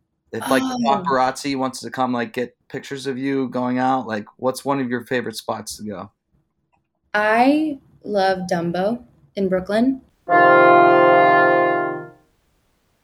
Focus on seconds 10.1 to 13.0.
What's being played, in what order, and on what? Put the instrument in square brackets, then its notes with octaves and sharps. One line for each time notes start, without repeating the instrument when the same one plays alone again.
[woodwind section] C3 D#3 F3 F4